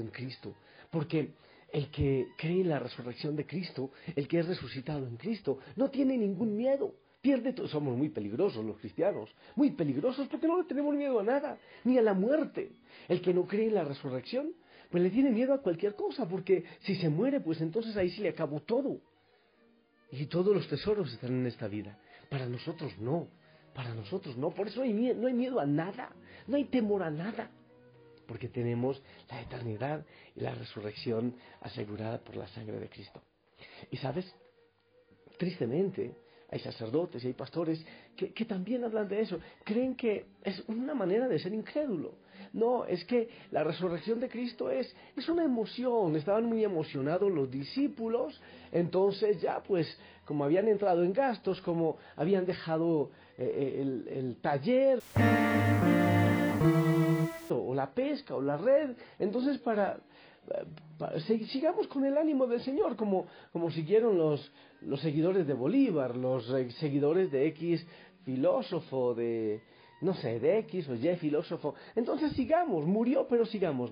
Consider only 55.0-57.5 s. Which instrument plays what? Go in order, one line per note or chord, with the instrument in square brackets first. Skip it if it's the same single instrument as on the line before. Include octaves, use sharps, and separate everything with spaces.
[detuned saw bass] G#2 [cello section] A3 A#3 D4
[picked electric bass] F3 [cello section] A#3 D4
[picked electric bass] D#3 E3 [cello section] E4